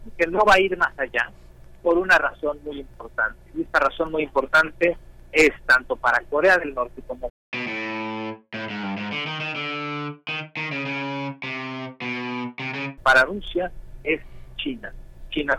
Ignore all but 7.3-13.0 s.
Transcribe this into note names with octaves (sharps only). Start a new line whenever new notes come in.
B2
A2
A2
G#2
G2
G#2
D3
D#3
D#3
D3
D#3
D#3
C#3
C#3
C3
B2
C3
C#3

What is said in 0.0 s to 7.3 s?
que no va a ir más allá por una razón muy importante. Y esta razón muy importante es tanto para Corea del Norte como